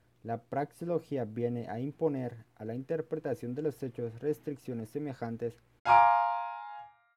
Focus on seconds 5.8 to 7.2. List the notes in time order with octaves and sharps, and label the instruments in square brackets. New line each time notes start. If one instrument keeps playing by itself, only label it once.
[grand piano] F5 G#5 A#5 C6 D6 D7